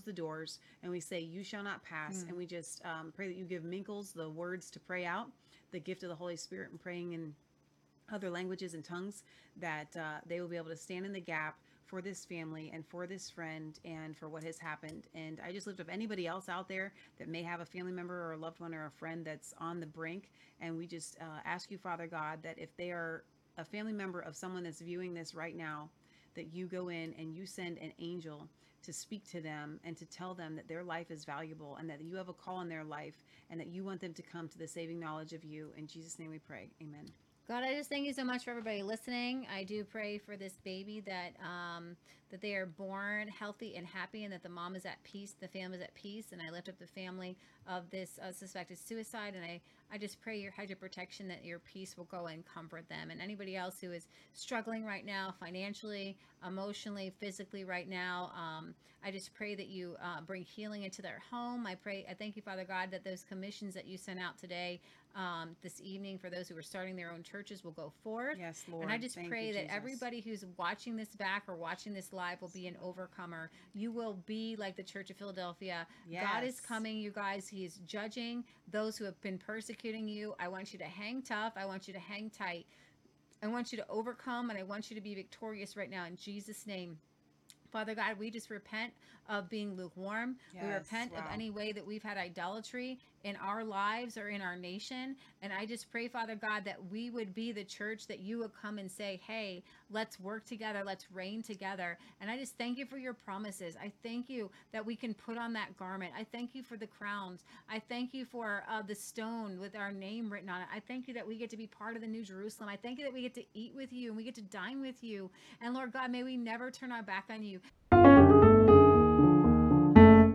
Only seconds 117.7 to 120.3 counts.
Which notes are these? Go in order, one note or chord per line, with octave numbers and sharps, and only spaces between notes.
G1 F4 F5
C#4 C#5
F#2 D3 G4
G#4
G1 A3 A4
F#2 D3 G#4
D#2
D3
F3
D#2
D3 F3
F#1 A3 A4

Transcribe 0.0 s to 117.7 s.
the doors and we say, You shall not pass. And we just um, pray that you give Minkles the words to pray out, the gift of the Holy Spirit and praying in other languages and tongues that uh, they will be able to stand in the gap for this family and for this friend and for what has happened. And I just lift up anybody else out there that may have a family member or a loved one or a friend that's on the brink. And we just uh, ask you, Father God, that if they are a family member of someone that's viewing this right now, that you go in and you send an angel to speak to them and to tell them that their life is valuable and that you have a call in their life and that you want them to come to the saving knowledge of you. In Jesus' name we pray. Amen. God, I just thank you so much for everybody listening. I do pray for this baby that um, that they are born healthy and happy, and that the mom is at peace, the family is at peace. And I lift up the family of this uh, suspected suicide, and I I just pray your hedge of protection that your peace will go and comfort them, and anybody else who is struggling right now, financially, emotionally, physically, right now. Um, I just pray that you uh, bring healing into their home. I pray, I thank you, Father God, that those commissions that you sent out today um, this evening for those who are starting their own churches will go forward. Yes, Lord. And I just Thank pray you, that everybody who's watching this back or watching this live will be an overcomer. You will be like the Church of Philadelphia. God is coming, you guys. He is judging those who have been persecuting you. I want you to hang tough. I want you to hang tight. I want you to overcome and I want you to be victorious right now in Jesus' name. Father God, we just repent of being lukewarm. we Yes, repent of any way that we've had idolatry in our lives or in our nation. And I just pray, Father God, that we would be the church that you would come and say, hey, let's work together, let's reign together. And I just thank you for your promises. I thank you that we can put on that garment. I thank you for the crowns. I thank you for uh, the stone with our name written on it. I thank you that we get to be part of the New Jerusalem. I thank you that we get to eat with you and we get to dine with you. And Lord God, may we never turn our back on you.